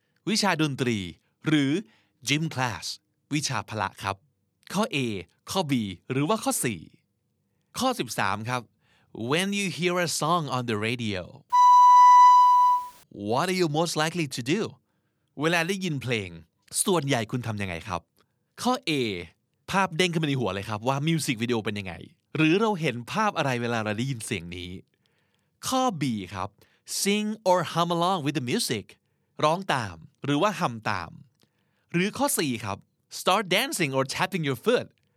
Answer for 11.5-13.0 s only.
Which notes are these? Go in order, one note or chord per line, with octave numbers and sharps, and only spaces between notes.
B5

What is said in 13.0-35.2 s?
what are you most likely to do เวลาได้ยินเพลงส่วนใหญ่คุณทำยังไงครับ ข้อ A ภาพเด้งขึ้นมาในหัวเลยครับว่ามิวสิกวิดีโอเป็นยังไงหรือเราเห็นภาพอะไรเวลาเราได้ยินเสียงนี้ ข้อ B ครับ sing or hum along with the music ร้องตาม หรือว่าฮัมตาม หรือข้อ C ครับ start dancing or tapping your foot